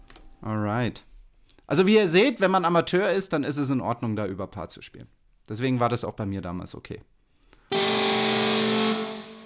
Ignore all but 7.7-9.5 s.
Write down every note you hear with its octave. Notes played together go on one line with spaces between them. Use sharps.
A3 G4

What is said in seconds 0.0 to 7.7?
Alright. Also wie ihr seht, wenn man Amateur ist, dann ist es in Ordnung, da über Paar zu spielen. Deswegen war das auch bei mir damals okay.